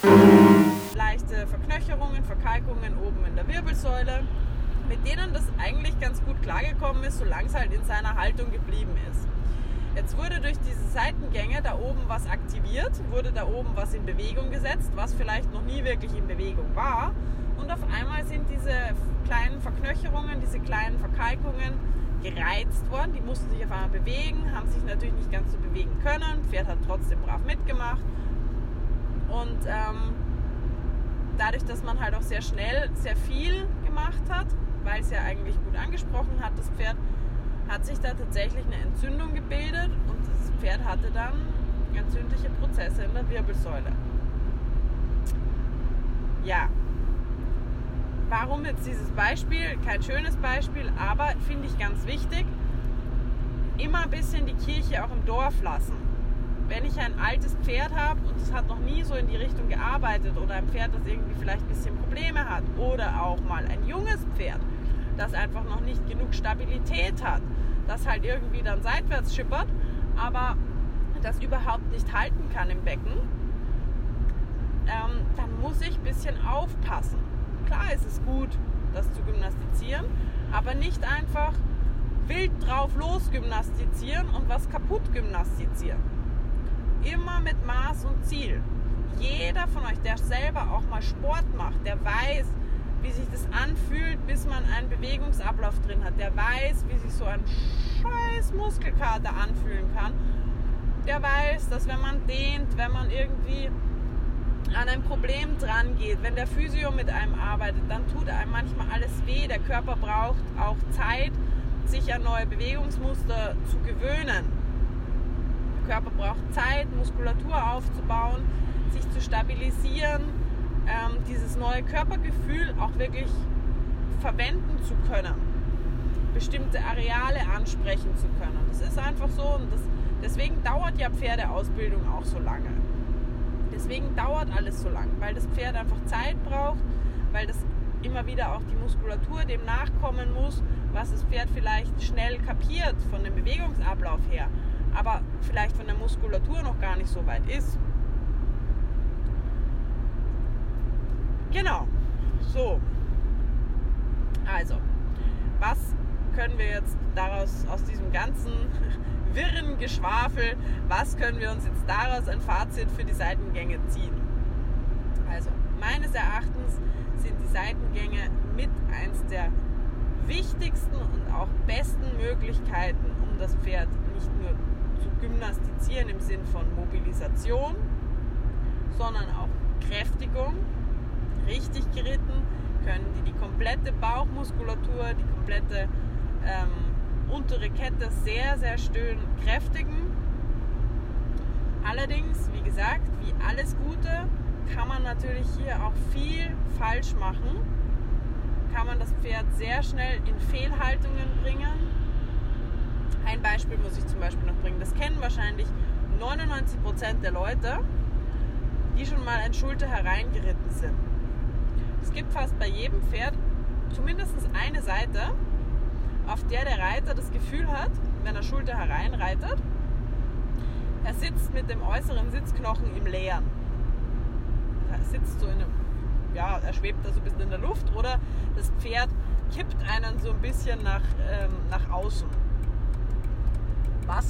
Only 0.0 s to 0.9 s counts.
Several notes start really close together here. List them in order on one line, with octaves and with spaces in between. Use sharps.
G3 G#2 E3